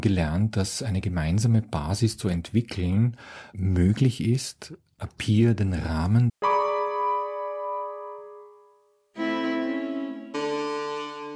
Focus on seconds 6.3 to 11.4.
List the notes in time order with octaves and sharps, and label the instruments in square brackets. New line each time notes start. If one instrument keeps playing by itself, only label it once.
[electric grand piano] G#4 D5 A#5 B5 C#6 D6
[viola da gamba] A3 C4 E4
C#4
[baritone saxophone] D3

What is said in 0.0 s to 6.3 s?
gelernt, dass eine gemeinsame Basis zu entwickeln möglich ist, Appear den Rahmen